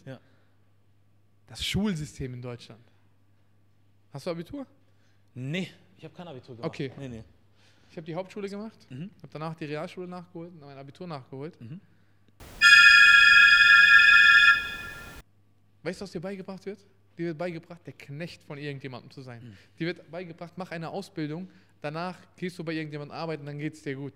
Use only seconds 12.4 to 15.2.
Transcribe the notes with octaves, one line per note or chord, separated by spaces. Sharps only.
F6 G#6 A6 D#7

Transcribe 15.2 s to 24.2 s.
Weißt du, was dir beigebracht wird? Dir wird beigebracht, der Knecht von irgendjemandem zu sein. Mhm. Dir wird beigebracht, mach eine Ausbildung, danach gehst du bei irgendjemandem arbeiten, dann geht es dir gut.